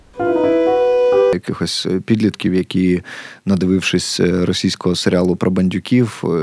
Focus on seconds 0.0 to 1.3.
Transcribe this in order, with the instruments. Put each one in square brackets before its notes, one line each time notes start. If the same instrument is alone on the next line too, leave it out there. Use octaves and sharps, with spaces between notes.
[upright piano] F4 [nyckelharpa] B4
[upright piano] E4
D#4
E4
F#4
G4